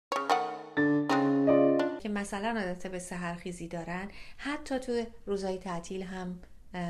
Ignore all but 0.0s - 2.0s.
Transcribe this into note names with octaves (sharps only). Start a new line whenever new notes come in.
C#3 C#5
D#3 A3 F#5
D3 A6
C#3 G#3 C4 D#4
F4 D5 D#5
D4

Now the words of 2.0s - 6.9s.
که مثلا عادت به سهرخیزی دارن حتی تو روزهای تعطیل هم